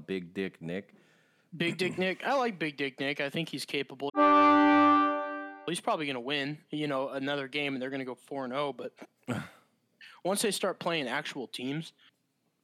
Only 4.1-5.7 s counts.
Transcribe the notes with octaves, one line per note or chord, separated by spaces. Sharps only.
D4 G4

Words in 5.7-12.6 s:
He's probably going to win, you know, another game and they're going to go 4 and 0, but once they start playing actual teams,